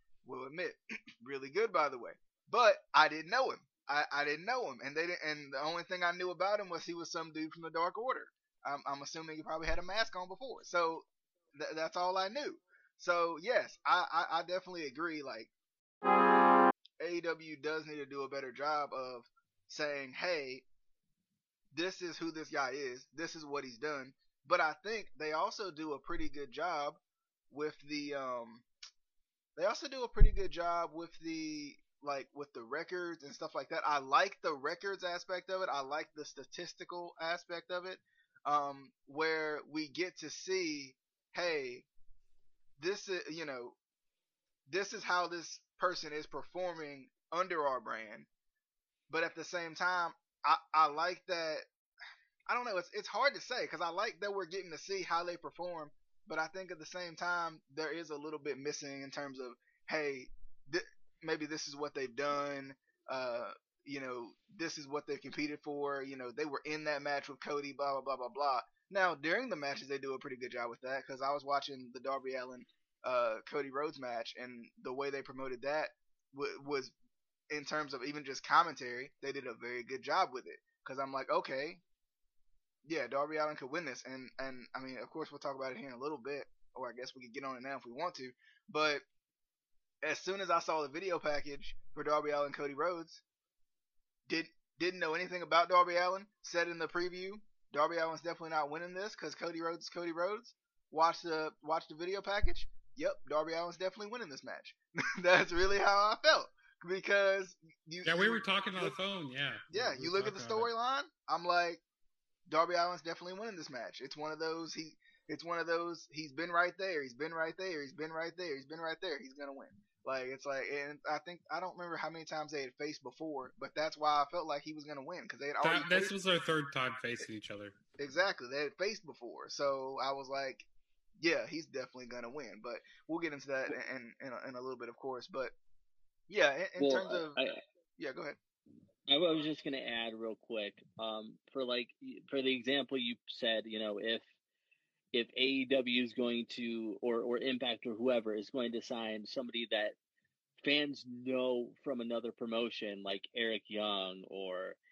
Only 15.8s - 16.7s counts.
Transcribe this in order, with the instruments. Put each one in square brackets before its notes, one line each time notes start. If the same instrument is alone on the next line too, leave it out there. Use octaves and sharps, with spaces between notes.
[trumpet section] G3 C4 F4 G#4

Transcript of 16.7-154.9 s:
AEW does need to do a better job of saying, hey, this is who this guy is, this is what he's done. But I think they also do a pretty good job with the um, they also do a pretty good job with the like with the records and stuff like that. I like the records aspect of it. I like the statistical aspect of it. Um, where we get to see, hey, this is you know, this is how this person is performing under our brand. But at the same time, I, I like that. I don't know. It's it's hard to say because I like that we're getting to see how they perform. But I think at the same time, there is a little bit missing in terms of, hey, th- maybe this is what they've done. Uh, you know, this is what they've competed for. You know, they were in that match with Cody, blah, blah, blah, blah, blah. Now, during the matches, they do a pretty good job with that because I was watching the Darby Allin uh, Cody Rhodes match, and the way they promoted that w- was, in terms of even just commentary, they did a very good job with it. Because I'm like, okay, yeah, Darby Allin could win this, and and I mean, of course, we'll talk about it here in a little bit, or I guess we could get on it now if we want to. But as soon as I saw the video package for Darby Allin Cody Rhodes, did didn't know anything about Darby Allin. Said in the preview, Darby Allin's definitely not winning this because Cody Rhodes is Cody Rhodes. Watch the watch the video package. Yep, Darby Allin's definitely winning this match. That's really how I felt because you. Yeah, we were talking on the phone. Yeah. Yeah, we you look at the storyline. I'm like, Darby Allin's definitely winning this match. It's one of those he. It's one of those he's been right there. He's been right there. He's been right there. He's been right there. He's gonna win. Like it's like, and I think I don't remember how many times they had faced before, but that's why I felt like he was gonna win because they had already. That, this was their third time facing each other. exactly they had faced before, so I was like, yeah, he's definitely gonna win. But we'll get into that in in a, in a little bit, of course. But yeah, in, in Well, terms of I, yeah, go ahead. I was just going to add real quick, um, for like for the example you said, you know, if if AEW is going to or or Impact or whoever is going to sign somebody that fans know from another promotion like Eric Young or